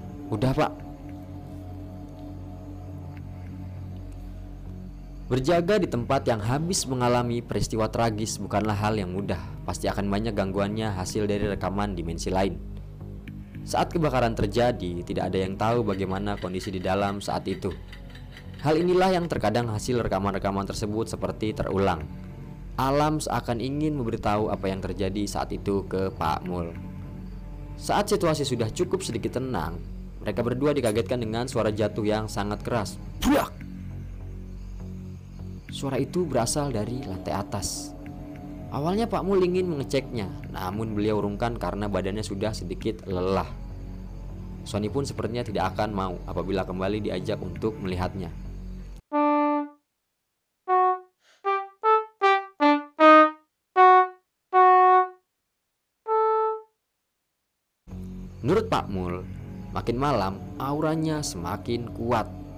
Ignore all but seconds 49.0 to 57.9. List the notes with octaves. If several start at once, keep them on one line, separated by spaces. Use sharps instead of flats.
D4
F#4
G4
A4
G4
D4
D#4
F#4
F#4
A4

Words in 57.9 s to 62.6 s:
Menurut Pak Mul, makin malam auranya semakin kuat.